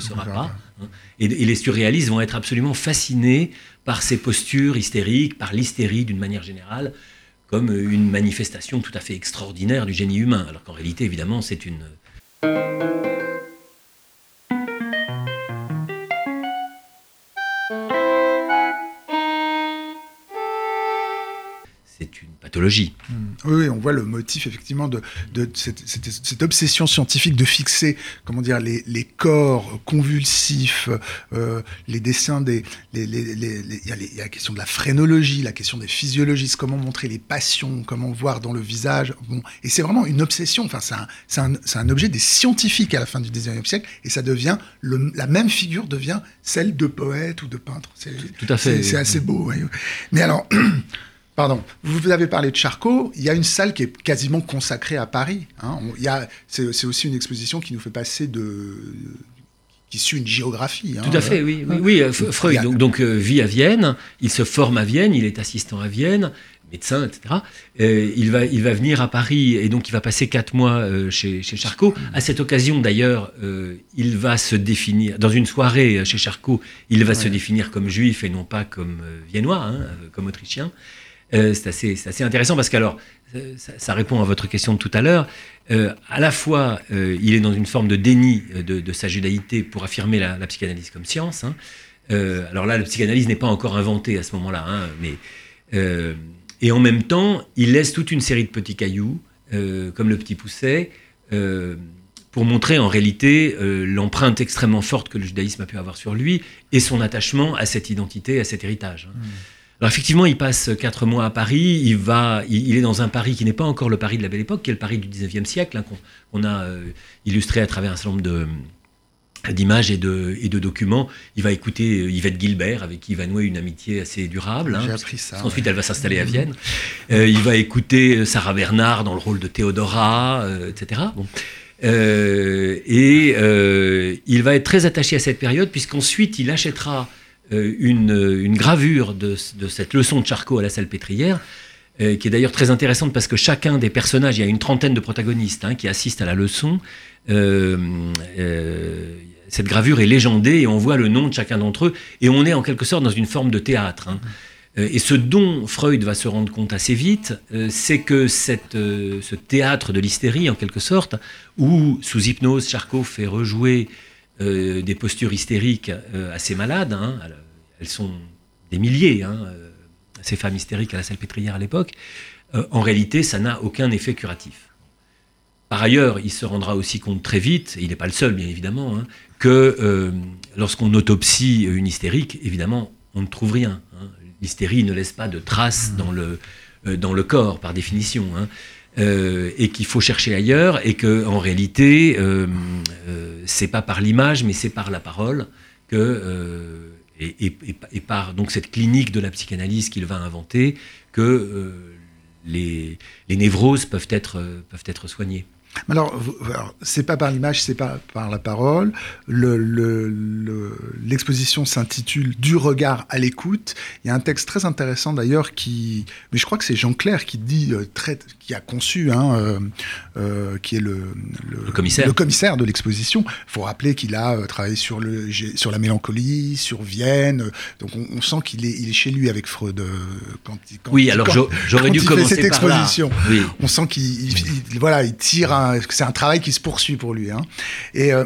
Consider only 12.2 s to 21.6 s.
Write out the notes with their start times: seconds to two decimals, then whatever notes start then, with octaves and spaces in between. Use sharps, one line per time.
12.43 D#3
12.56 C4
12.80 E3
13.04 C4
13.20 C5
14.51 B3
14.68 A#4
14.80 A#3
14.93 D#5
15.08 B2
15.27 C5
15.49 A#2
15.70 D#3
15.89 G4
16.11 F5
16.26 C#4
16.43 F#5
17.37 G5
17.70 A3
17.90 C4 E4 C5
18.49 F#5 G#5
19.09 D#4
20.31 G4 A4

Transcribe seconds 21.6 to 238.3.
c'est une pathologie. Hmm. Oui, on voit le motif effectivement de, cette, obsession scientifique de fixer, comment dire, les, corps convulsifs, euh, les dessins des, il y, a la question de la phrénologie, la question des physiologistes, comment montrer les passions, comment voir dans le visage. Bon, et c'est vraiment une obsession. Enfin, c'est un, un, objet des scientifiques à la fin du 19e siècle, et ça devient la même figure devient celle de poète ou de peintre. Tout à fait. C'est assez beau. Mais alors. Pardon, vous avez parlé de Charcot, il y a une salle qui est quasiment consacrée à Paris. Hein. c'est, aussi une exposition qui nous fait passer de, qui suit une géographie. Hein. Tout à fait, oui. oui, euh, Freud donc, euh, vit à Vienne, il se forme à Vienne, il est assistant à Vienne, médecin, etc. Euh, il, va, il va venir à Paris et donc il va passer quatre mois chez, chez, Charcot. À cette occasion, d'ailleurs, il va se définir, dans une soirée chez Charcot, il va se définir comme juif et non pas comme viennois, hein, comme autrichien. Euh, c'est assez, intéressant parce qu'alors, euh, ça, ça, répond à votre question de tout à l'heure. Euh, à la fois, il est dans une forme de déni de, sa judaïté pour affirmer la, la psychanalyse comme science. Hein. alors là, la psychanalyse n'est pas encore inventée à ce moment-là, hein, mais et en même temps, il laisse toute une série de petits cailloux, comme le petit pousset, pour montrer en réalité l'empreinte extrêmement forte que le judaïsme a pu avoir sur lui et son attachement à cette identité, à cet héritage. Hein. Mmh. Alors effectivement, il passe quatre mois à Paris. Il va, il, est dans un Paris qui n'est pas encore le Paris de la Belle Époque, qui est le Paris du 19e siècle, hein, qu'on a euh, illustré à travers un certain nombre de d'images et de, et de documents. Il va écouter euh, Yvette Gilbert, avec qui il va nouer une amitié assez durable. Hein, J'ai appris ça. Ensuite, elle va s'installer à Vienne. Euh, il va écouter Sarah Bernard dans le rôle de Théodora, etc. Bon. et il va être très attaché à cette période, puisqu'ensuite, il achètera euh, une, gravure de, cette leçon de Charcot à la salpêtrière, euh, qui est d'ailleurs très intéressante parce que chacun des personnages, il y a une trentaine de protagonistes hein, qui assistent à la leçon. Euh, cette gravure est légendée et on voit le nom de chacun d'entre eux et on est en quelque sorte dans une forme de théâtre. Hein. Et ce dont Freud va se rendre compte assez vite, c'est que cette, ce théâtre de l'hystérie, en quelque sorte, où sous hypnose Charcot fait rejouer euh, des postures hystériques euh, assez malades. Hein. Elles sont des milliers, hein, euh, ces femmes hystériques à la salpêtrière à l'époque. en réalité, ça n'a aucun effet curatif. Par ailleurs, il se rendra aussi compte très vite, et il n'est pas le seul bien évidemment, hein, que lorsqu'on autopsie une hystérique, évidemment, on ne trouve rien. L'hystérie ne laisse pas de traces dans le, dans le corps, par définition. Euh, et qu'il faut chercher ailleurs, et que en réalité, euh, euh, c'est pas par l'image, mais c'est par la parole que et, par donc cette clinique de la psychanalyse qu'il va inventer que les, névroses peuvent être soignées. Alors, c'est pas par l'image, c'est pas par la parole. L'exposition le, s'intitule Du regard à l'écoute. Il y a un texte très intéressant d'ailleurs qui, mais je crois que c'est Jean Clair qui dit euh, très, qui a conçu, hein, euh, euh, qui est le, le, commissaire. le commissaire de l'exposition. Il faut rappeler qu'il a travaillé sur le sur la mélancolie, sur Vienne. Donc on, sent qu'il est, il est chez lui avec Freud quand, quand oui, alors j'aurais dû commencer cette exposition. Oui. On sent qu'il voilà, il tire c'est un travail qui se poursuit pour lui. Hein. Et, euh,